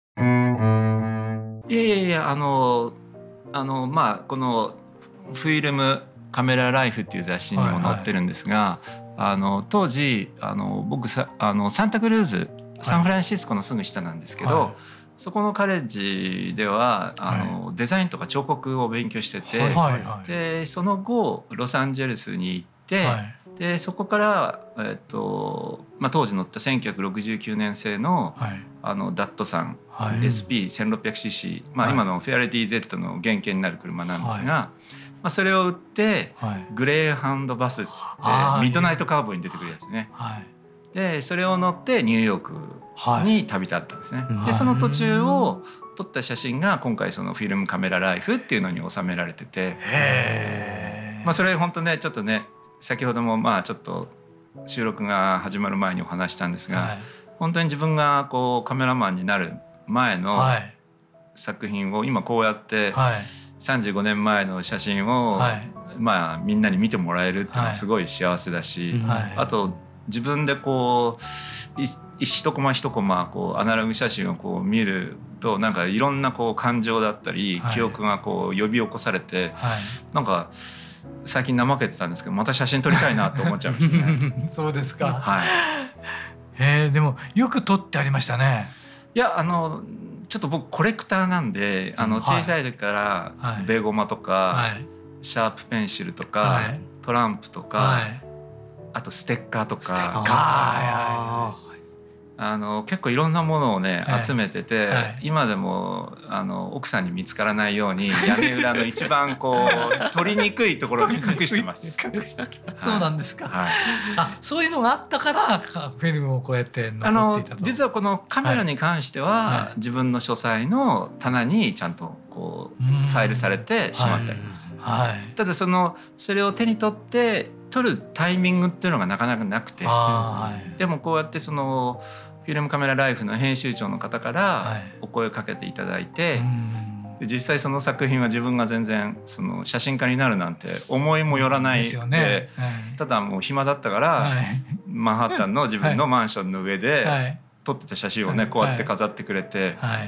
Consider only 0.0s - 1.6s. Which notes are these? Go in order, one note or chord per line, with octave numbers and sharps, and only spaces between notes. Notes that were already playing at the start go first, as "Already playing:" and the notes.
B2
A2
A2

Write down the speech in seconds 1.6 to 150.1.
いやいやいやあのあのまあこのフィルムカメラライフっていう雑誌にも載ってるんですが、はいはい、あの当時あの僕さあのサンタクルーズサンフランシスコのすぐ下なんですけど、はい、そこのカレッジではあの、デザインとか彫刻を勉強してて、でその後ロサンゼルスに行って、でそこから、えっとまあ、当時乗った1969年製の,、あのダットさん、SP1600cc、まあ、今のフェアレティ Z の原型になる車なんですが。まあ、それを売って、グレーハンドバスってってミッドナイトカーボに出てくるやつね。でそれを乗ってニューヨークに旅立ったんですね。でその途中を撮った写真が今回そのフィルムカメラライフっていうのに収められてて、まあ、それ本当ねちょっとね先ほどもまあちょっと収録が始まる前にお話したんですが、はい、本当に自分がこうカメラマンになる前の作品を今こうやって、はい。35年前の写真を、はい、まあみんなに見てもらえるっていうのはすごい幸せだし、はい、あと 自分でこう一コマ一コマこうアナログ写真をこう見るとなんかいろんなこう感情だったり、記憶がこう呼び起こされて、はい、なんか最近怠けてたんですけどまた写真撮りたいなと思っちゃいましたね。そうですか。はい。えー、でもよく撮ってありましたね。いやあのちょっと僕コレクターなんであの小さい時からベーゴマとか、シャープペンシルとか、トランプとか、あとステッカーとか。あの結構いろんなものをね、はい、集めてて、はい、今でもあの奥さんに見つからないように屋根裏の一番こう 取りにくいところに隠してます。そうなんですか。はい、あそういうのがあったからフィルムをこうやってあの実はこのカメラに関しては、自分の書斎の棚にちゃんとこうファイルされてしまってあります。はい、ただそのそれを手に取って撮るタイミングっていうのがなかなかなくて、はい、でもこうやってそのフィルムカメラライフの編集長の方からお声かけていただいて、はい、実際その作品は自分が全然その写真家になるなんて思いもよらないで、ね。はい、ただもう暇だったから、マンハッタンの自分のマンションの上で、撮ってた写真をねこうやって飾ってくれて、